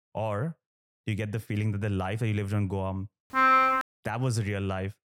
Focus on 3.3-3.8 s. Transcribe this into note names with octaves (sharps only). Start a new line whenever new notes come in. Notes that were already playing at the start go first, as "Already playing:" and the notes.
C4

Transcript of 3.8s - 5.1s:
that was the real life